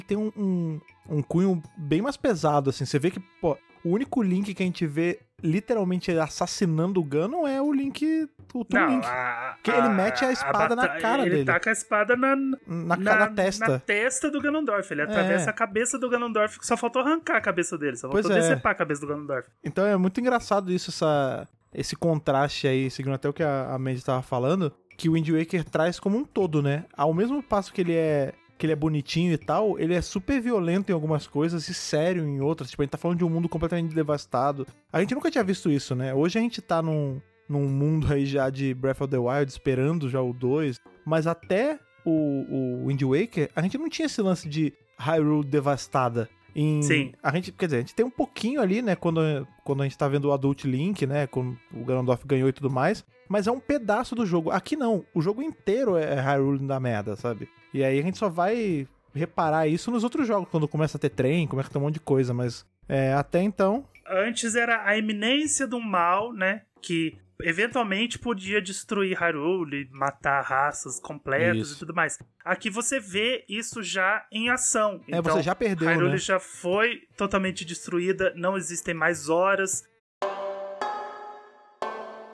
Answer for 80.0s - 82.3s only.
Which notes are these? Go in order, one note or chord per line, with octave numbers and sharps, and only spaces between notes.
G3
G#4
A3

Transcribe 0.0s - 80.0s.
tem um, um, um cunho bem mais pesado, assim. Você vê que, pô, o único Link que a gente vê literalmente assassinando o Ganon é o Link. O Tom não, Link. A, que ele mete a espada a na cara ele dele. Ele taca a espada na, na, na, na, testa. Na testa do Ganondorf. Ele atravessa é. a cabeça do Ganondorf. Só faltou arrancar a cabeça dele. Só faltou pois é. decepar a cabeça do Ganondorf. Então é muito engraçado isso, essa, esse contraste aí, seguindo até o que a, a Mandy estava falando, que o Wind Waker traz como um todo, né? Ao mesmo passo que ele é que ele é bonitinho e tal, ele é super violento em algumas coisas e sério em outras. Tipo, a gente tá falando de um mundo completamente devastado. A gente nunca tinha visto isso, né? Hoje a gente tá num, num mundo aí já de Breath of the Wild, esperando já o 2. Mas até o, o Wind Waker, a gente não tinha esse lance de Hyrule devastada. Em, Sim. A gente, quer dizer, a gente tem um pouquinho ali, né, quando, quando a gente tá vendo o Adult Link, né, quando o Ganondorf ganhou e tudo mais, mas é um pedaço do jogo. Aqui não, o jogo inteiro é Hyrule da merda, sabe? E aí a gente só vai reparar isso nos outros jogos, quando começa a ter trem, começa a ter um monte de coisa, mas é, até então... Antes era a iminência do mal, né, que eventualmente podia destruir Hyrule, matar raças completas isso. e tudo mais. Aqui você vê isso já em ação. É, então, você já perdeu, Hyrule né? já foi totalmente destruída, não existem mais horas.